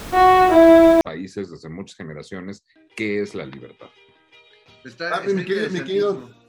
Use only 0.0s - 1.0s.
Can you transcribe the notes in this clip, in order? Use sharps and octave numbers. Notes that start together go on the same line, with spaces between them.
F#4
E4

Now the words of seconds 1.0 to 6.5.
países, desde muchas generaciones, qué es la libertad. Ah, mi, querido,